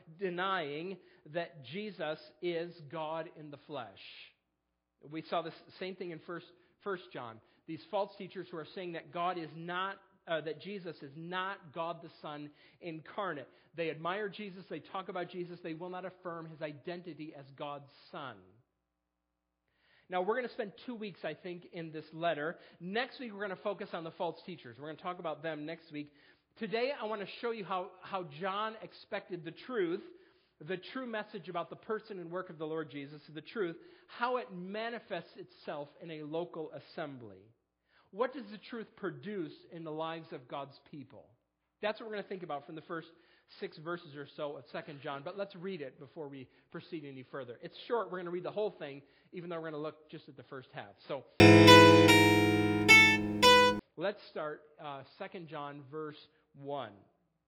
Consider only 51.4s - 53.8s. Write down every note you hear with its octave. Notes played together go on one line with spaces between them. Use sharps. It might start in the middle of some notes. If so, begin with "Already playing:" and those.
Already playing: G#2 E3
B4
A#4
A4
B4